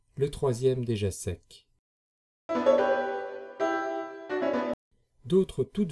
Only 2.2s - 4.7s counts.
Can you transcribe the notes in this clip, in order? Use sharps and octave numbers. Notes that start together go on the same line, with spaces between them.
E4
B3 D4
A4 C#5
G4 B4
E4 G4
D4 F#4
C#4 E4
B3 D4